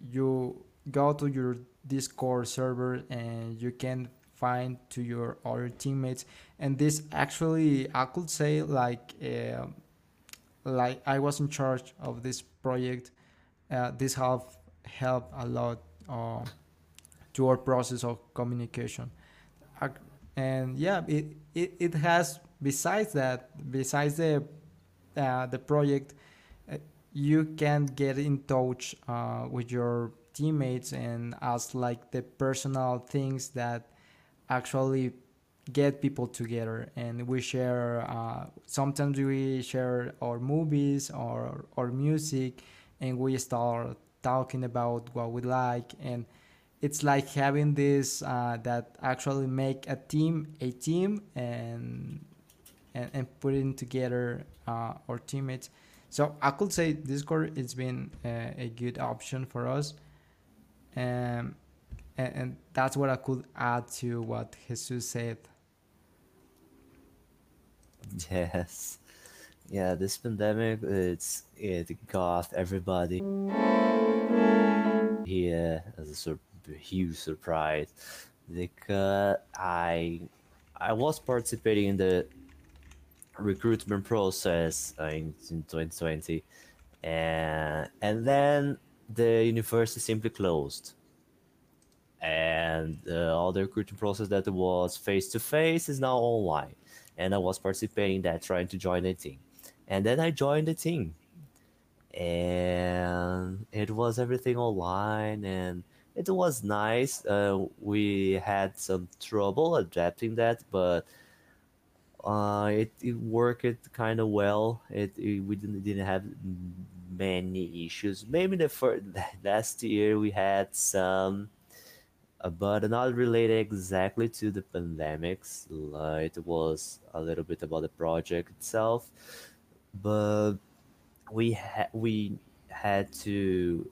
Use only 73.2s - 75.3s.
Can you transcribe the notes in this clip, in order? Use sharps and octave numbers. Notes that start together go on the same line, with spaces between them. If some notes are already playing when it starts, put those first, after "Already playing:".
Already playing: G3
G#3 A#3 C#4 E4 A4 C5
A3
G#3 A#3 C#4 E4 A4
A3